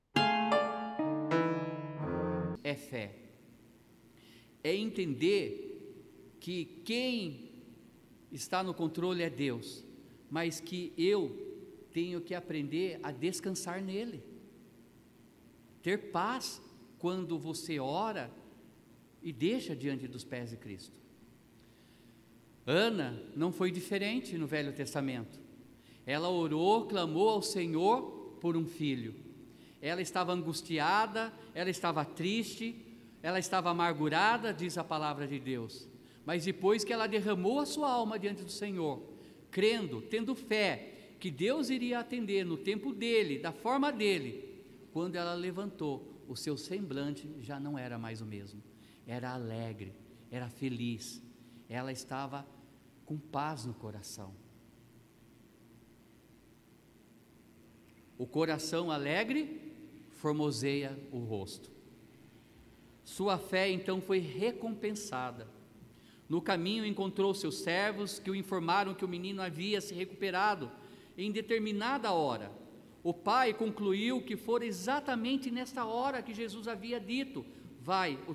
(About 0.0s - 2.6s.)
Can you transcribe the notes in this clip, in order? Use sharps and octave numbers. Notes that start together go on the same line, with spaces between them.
A3 G#4 F5 G#5 C6
D5
D3 D#4
E3
F2 D#3